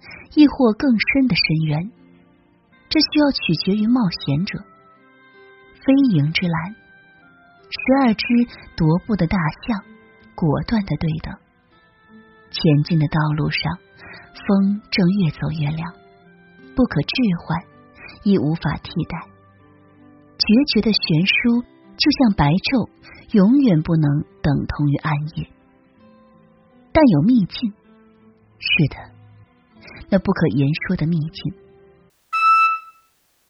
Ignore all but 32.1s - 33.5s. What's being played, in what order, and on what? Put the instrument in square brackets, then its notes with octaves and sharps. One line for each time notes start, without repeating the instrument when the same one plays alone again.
[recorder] E6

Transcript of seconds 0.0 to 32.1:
亦或更深的深渊，这需要取决于冒险者。飞蝇之蓝，十二只踱步的大象，果断的对等。前进的道路上，风正越走越凉，不可置换，亦无法替代。决绝的悬殊，就像白昼，永远不能等同于暗夜。但有秘境，是的，那不可言说的秘境，